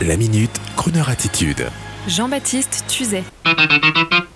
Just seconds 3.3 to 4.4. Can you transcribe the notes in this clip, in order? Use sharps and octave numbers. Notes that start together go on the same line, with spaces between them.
E3
D#3
D3
D#3
E3
F3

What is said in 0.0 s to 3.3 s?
La minute, Kroneur attitude. Jean-Baptiste Tuzet.